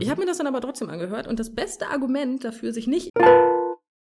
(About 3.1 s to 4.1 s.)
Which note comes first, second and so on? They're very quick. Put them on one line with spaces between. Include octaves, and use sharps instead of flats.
A#4 F4 A5 B4